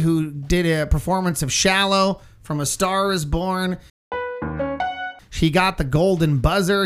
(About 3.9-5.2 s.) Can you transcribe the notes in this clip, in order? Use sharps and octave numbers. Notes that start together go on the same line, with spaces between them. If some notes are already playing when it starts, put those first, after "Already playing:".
B4
D#2
C#4
F#5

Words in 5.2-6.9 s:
He got the golden buzzer.